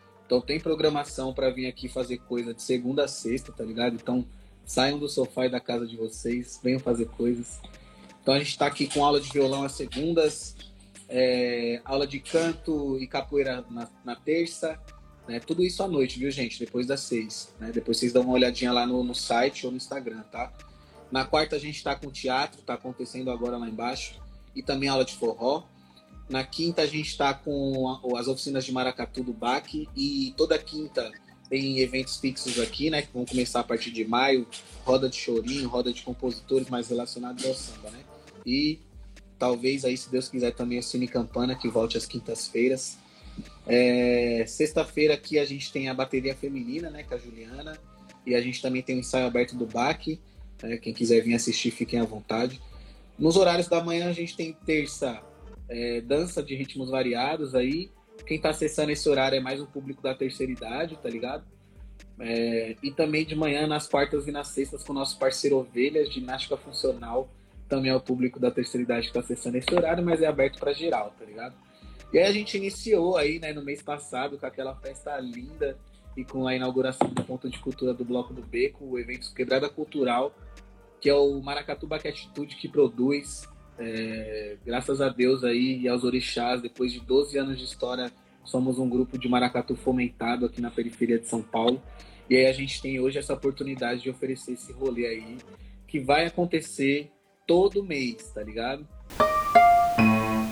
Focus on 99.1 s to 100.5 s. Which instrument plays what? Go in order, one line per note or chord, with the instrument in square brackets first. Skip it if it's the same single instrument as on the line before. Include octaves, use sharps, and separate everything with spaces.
[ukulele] D#5 [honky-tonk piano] D6
[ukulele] F5
[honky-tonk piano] A2 D#7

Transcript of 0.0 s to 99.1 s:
Então tem programação para vir aqui fazer coisa de segunda a sexta, tá ligado? Então saiam do sofá e da casa de vocês, venham fazer coisas. Então a gente está aqui com aula de violão às segundas, é, aula de canto e capoeira na, na terça, né? Tudo isso à noite, viu, gente? Depois das seis. Né? Depois vocês dão uma olhadinha lá no, no site ou no Instagram, tá? Na quarta a gente está com teatro, está acontecendo agora lá embaixo, e também aula de forró. Na quinta a gente está com as oficinas de maracatu do BAC e toda quinta tem eventos fixos aqui, né? Que vão começar a partir de maio, roda de chorinho, roda de compositores mais relacionados ao samba, né? E Talvez aí, se Deus quiser, também o Cine Campana, que volte às quintas-feiras. É, Sexta-feira aqui a gente tem a bateria feminina, né, com a Juliana. E a gente também tem o ensaio aberto do BAC. Né, quem quiser vir assistir, fiquem à vontade. Nos horários da manhã a gente tem terça é, dança de ritmos variados aí. Quem está acessando esse horário é mais o público da terceira idade, tá ligado? É, e também de manhã, nas quartas e nas sextas, com o nosso parceiro Ovelhas, ginástica funcional, também é o público da terceira idade que está acessando esse horário, mas é aberto para geral, tá ligado? E aí a gente iniciou aí, né, no mês passado, com aquela festa linda e com a inauguração do ponto de cultura do Bloco do Beco, o evento Quebrada Cultural, que é o Maracatu Atitude que produz. É, graças a Deus aí e aos orixás, depois de 12 anos de história, somos um grupo de maracatu fomentado aqui na periferia de São Paulo. E aí a gente tem hoje essa oportunidade de oferecer esse rolê aí, que vai acontecer todo mês, tá ligado?